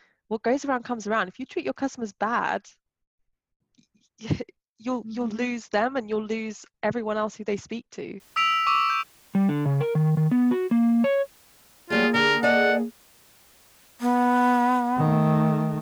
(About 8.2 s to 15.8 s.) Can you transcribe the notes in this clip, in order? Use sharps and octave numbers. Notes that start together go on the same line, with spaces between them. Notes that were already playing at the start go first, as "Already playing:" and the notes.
D#6 E6 B6 D7 F7
C#6 D6 E6
G6
G3
D3
C#3
A#4
D#3
D#3
B3
F#4
A#3
C#5
F#3 G3 A3 A#3 F4 G#4
D3 G4 A#4
A4 D5 D#5 F#5
B3
D#3 A3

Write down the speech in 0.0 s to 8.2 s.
what goes around comes around. If you treat your customers bad, you'll you'll Mhm. lose them and you'll lose everyone else who they speak to.